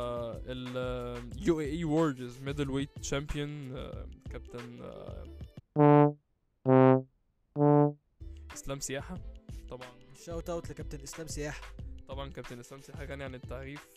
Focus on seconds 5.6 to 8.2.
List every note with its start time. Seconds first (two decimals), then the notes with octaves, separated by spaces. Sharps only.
5.77 D3
6.67 C3
7.57 D3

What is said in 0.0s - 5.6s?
ال يو اي اي وورجز ميدل ويت تشامبيون كابتن آه،